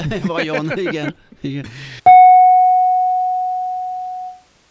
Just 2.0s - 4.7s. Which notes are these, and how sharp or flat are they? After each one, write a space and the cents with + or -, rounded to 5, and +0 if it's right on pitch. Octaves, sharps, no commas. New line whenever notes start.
F#5 -10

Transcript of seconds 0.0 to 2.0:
Vajon, igen. igen.